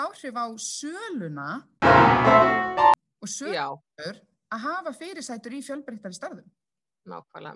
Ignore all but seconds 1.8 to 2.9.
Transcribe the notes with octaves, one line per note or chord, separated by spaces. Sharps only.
E2 A#2 C#3 A#4 C5 F5
D2 B2 F#3 B3
A3 C4 C5 E5
F#4
D5 A5 A#5 C6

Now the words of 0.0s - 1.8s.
áhrif á söluna